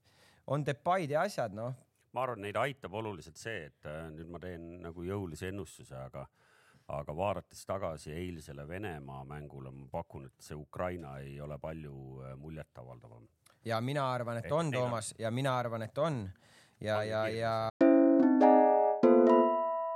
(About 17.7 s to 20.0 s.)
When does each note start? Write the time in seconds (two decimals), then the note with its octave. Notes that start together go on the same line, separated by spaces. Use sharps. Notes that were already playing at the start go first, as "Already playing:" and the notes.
17.81 C#4 E4 C5 E5
18.20 C4 D#4
18.41 G#4 D5 D#5 F#5 G#5 A#5
19.03 A#3 B3 F4 A4 C5
19.27 E5 B5